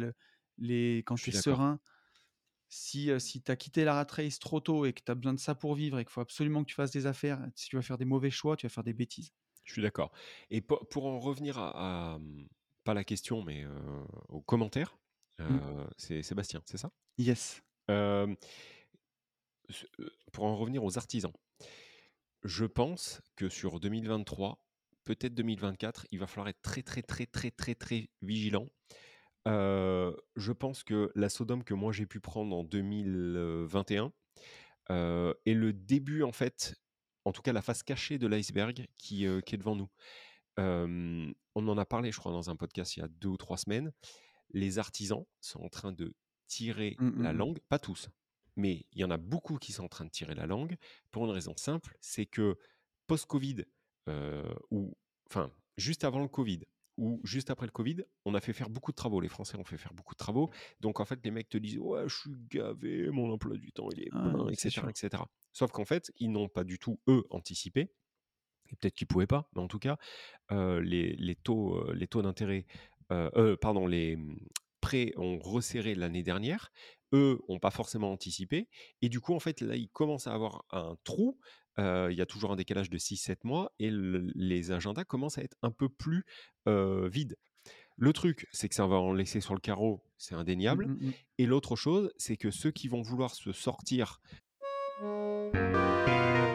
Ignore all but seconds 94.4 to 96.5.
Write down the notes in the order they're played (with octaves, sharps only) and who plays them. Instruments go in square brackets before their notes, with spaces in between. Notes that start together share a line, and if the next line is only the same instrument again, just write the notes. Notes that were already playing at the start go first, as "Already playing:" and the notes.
[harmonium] C#5
G#3
[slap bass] F#2 [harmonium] A#3
[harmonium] F4 B4 D#5 [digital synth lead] G4
[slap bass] B2 [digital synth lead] F5
[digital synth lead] A#4